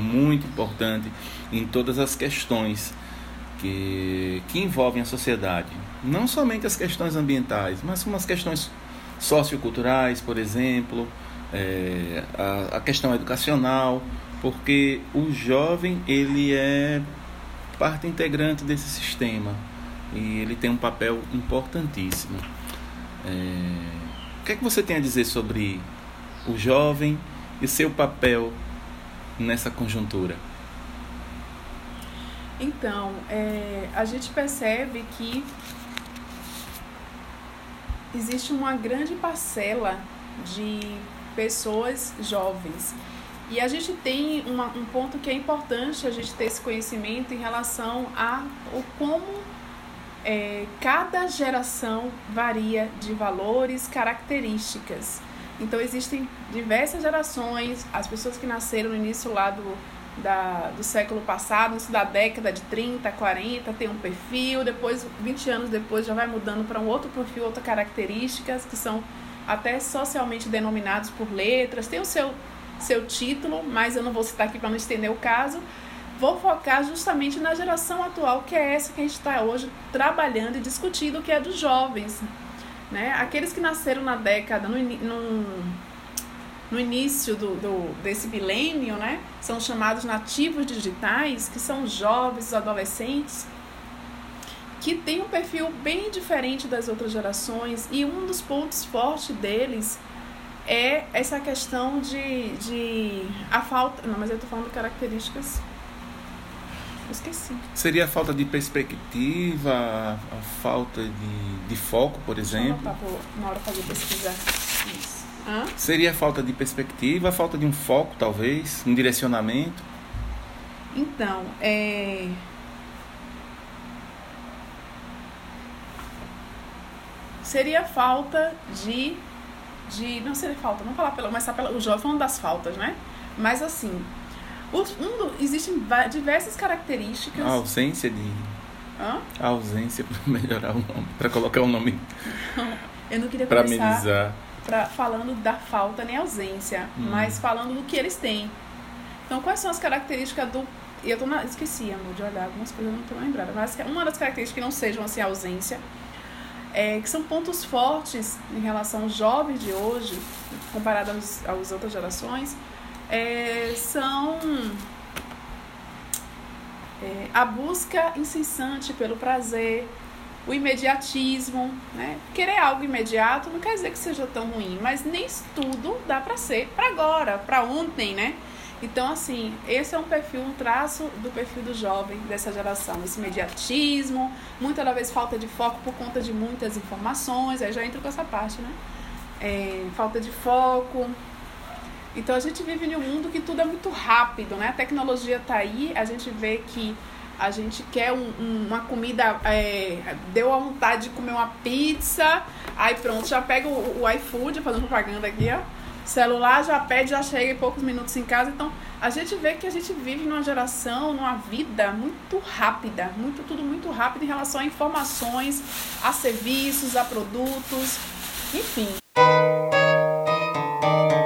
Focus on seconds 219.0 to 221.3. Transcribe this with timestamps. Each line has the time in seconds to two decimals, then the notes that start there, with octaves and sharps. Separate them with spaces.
219.16 D#3 B4
219.72 D#3 C#5
220.26 E3 D#5
220.54 D3
220.82 D#3 D5
221.10 D3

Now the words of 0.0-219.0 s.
muito importante em todas as questões que, que envolvem a sociedade. Não somente as questões ambientais, mas como as questões socioculturais, por exemplo, é, a, a questão educacional, porque o jovem ele é parte integrante desse sistema e ele tem um papel importantíssimo. É... O que é que você tem a dizer sobre o jovem e seu papel nessa conjuntura? Então, é, a gente percebe que existe uma grande parcela de pessoas jovens e a gente tem uma, um ponto que é importante a gente ter esse conhecimento em relação a o como é, cada geração varia de valores, características. Então existem diversas gerações, as pessoas que nasceram no início lá do, da, do século passado, início da década de 30, 40, tem um perfil, depois, 20 anos depois, já vai mudando para um outro perfil, outras características que são até socialmente denominados por letras, tem o seu seu título, mas eu não vou citar aqui para não estender o caso. Vou focar justamente na geração atual, que é essa que a gente está hoje trabalhando e discutindo, que é dos jovens. Né? Aqueles que nasceram na década, no, no, no início do, do, desse milênio, né? são chamados nativos digitais, que são jovens, adolescentes, que têm um perfil bem diferente das outras gerações, e um dos pontos fortes deles é essa questão de, de a falta. Não, mas eu tô falando de características. Eu esqueci. Seria a falta de perspectiva, a falta de, de foco, por exemplo? Deixa eu na hora fazer pesquisar. Isso. Hã? Seria a falta de perspectiva, a falta de um foco, talvez, um direcionamento? Então, é. Seria falta de de. Não seria falta, não falar pela. Começar pela. O jovem falando das faltas, né? Mas assim. Os, um, existem diversas características. A ausência de. Hã? A ausência para melhorar o nome. Para colocar o nome. Eu não queria pra começar amenizar. Pra, falando da falta nem ausência, hum. mas falando do que eles têm. Então, quais são as características do. Eu tô na, esqueci, amor, de olhar algumas coisas, eu não tô lembrada. Mas uma das características que não sejam assim, ausência é, que são pontos fortes em relação aos jovens de hoje, comparado às, às outras gerações, é, são é, a busca incessante pelo prazer, o imediatismo, né? Querer algo imediato não quer dizer que seja tão ruim, mas nem tudo dá para ser para agora, para ontem, né? Então, assim, esse é um perfil, um traço do perfil do jovem dessa geração. Esse imediatismo, muitas vezes falta de foco por conta de muitas informações, aí já entra com essa parte, né? É, falta de foco. Então, a gente vive em um mundo que tudo é muito rápido, né? A tecnologia está aí, a gente vê que a gente quer um, um, uma comida, é, deu a vontade de comer uma pizza, aí pronto, já pega o, o iFood, fazendo propaganda aqui, ó celular já pede, já chega em poucos minutos em casa. Então, a gente vê que a gente vive numa geração, numa vida muito rápida, muito tudo muito rápido em relação a informações, a serviços, a produtos, enfim.